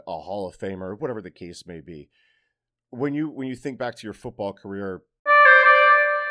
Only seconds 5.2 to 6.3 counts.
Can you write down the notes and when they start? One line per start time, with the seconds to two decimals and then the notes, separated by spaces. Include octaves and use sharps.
5.27 D5
5.45 C5
5.65 D5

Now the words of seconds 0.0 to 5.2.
a Hall of Famer, whatever the case may be. When you when you think back to your football career,